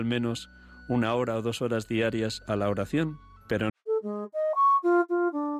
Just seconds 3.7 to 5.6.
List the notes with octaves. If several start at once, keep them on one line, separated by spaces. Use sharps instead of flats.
A4
G#3
D#5
C#6
F4
F4
D4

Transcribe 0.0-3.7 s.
menos una hora o dos horas diarias a la oración, pero